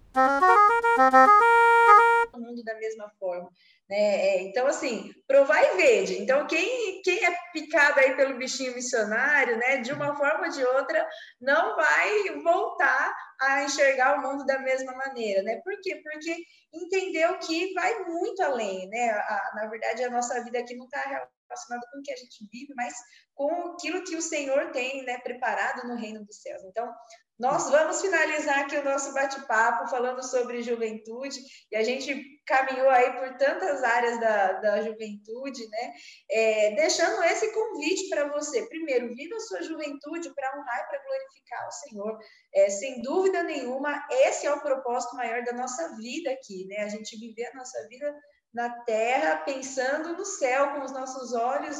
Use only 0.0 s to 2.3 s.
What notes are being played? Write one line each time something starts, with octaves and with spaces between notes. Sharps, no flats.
C4
C#4
F#4
A#4
G#4
A#4
A#4
C4
C4
G#4
A#4
G#4
A#4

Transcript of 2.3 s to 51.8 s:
o mundo da mesma forma. Né? É, então, assim, provar e verde. Então, quem, quem é picado aí pelo bichinho missionário, né, de uma forma ou de outra, não vai voltar a enxergar o mundo da mesma maneira, né? Por quê? Porque entendeu que vai muito além, né? A, na verdade, a nossa vida aqui não está relacionada com o que a gente vive, mas com aquilo que o Senhor tem, né, preparado no reino dos céus. Então, nós vamos finalizar aqui o nosso bate-papo falando sobre juventude, e a gente caminhou aí por tantas áreas da, da juventude, né? É, deixando esse convite para você. Primeiro, viva a sua juventude para honrar e para glorificar o Senhor. É, sem dúvida nenhuma, esse é o propósito maior da nossa vida aqui, né? A gente viver a nossa vida na terra, pensando no céu, com os nossos olhos